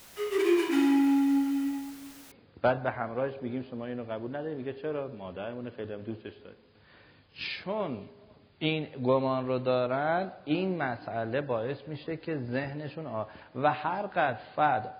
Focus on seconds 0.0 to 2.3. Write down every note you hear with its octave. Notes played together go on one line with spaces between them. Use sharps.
G#4
G4
E4
F4
E4
C#4